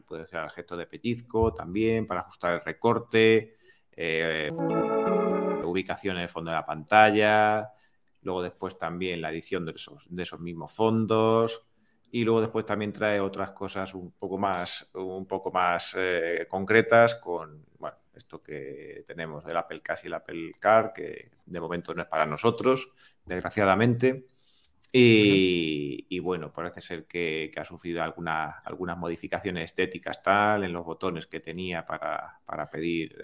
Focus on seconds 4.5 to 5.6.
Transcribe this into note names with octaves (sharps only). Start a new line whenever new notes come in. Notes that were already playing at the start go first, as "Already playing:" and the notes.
Already playing: E3
C#4
A3 A4
A3
F#3 G#4
D4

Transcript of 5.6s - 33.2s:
ubicación en el fondo de la pantalla. Luego después también la edición de esos, de esos mismos fondos. Y luego después también trae otras cosas un poco más, un poco más eh, concretas con bueno, esto que tenemos del Apple Cash y el Apple Car, que de momento no es para nosotros, desgraciadamente. Y, bueno, parece ser que, ha sufrido algunas modificaciones estéticas tal en los botones que tenía para, pedir,